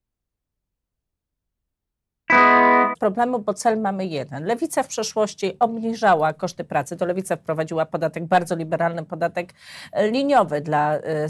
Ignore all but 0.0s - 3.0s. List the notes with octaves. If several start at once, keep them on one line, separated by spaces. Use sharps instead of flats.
G#3 B3 E4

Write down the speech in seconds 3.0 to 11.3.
problemu, bo cel mamy jeden. Lewica w przeszłości obniżała koszty pracy. To Lewica wprowadziła podatek, bardzo liberalny podatek liniowy dla e,